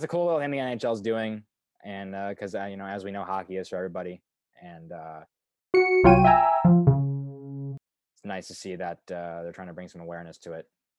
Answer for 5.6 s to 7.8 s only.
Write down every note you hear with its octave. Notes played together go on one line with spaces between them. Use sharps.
F#4 C#7
C2 F#3 F4 C#5 G5 D#7
E5 G5 G#5 A#5 E6
F3
C#3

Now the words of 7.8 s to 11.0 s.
it's nice to see that uh, they're trying to bring some awareness to it